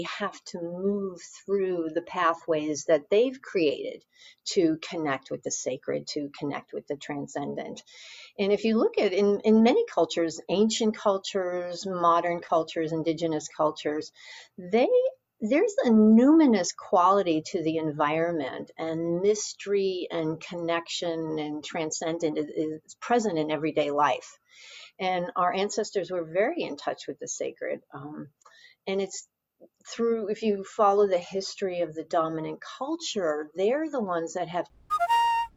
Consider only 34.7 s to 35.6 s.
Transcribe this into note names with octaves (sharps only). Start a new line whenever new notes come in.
D#6
F5
A#5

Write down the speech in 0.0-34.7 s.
have to move through the pathways that they've created to connect with the sacred, to connect with the transcendent. And if you look at in, in many cultures, ancient cultures, modern cultures, indigenous cultures, they there's a numinous quality to the environment and mystery and connection and transcendent is, present in everyday life. And our ancestors were very in touch with the sacred. Um, and it's through if you follow the history of the dominant culture they're the ones that have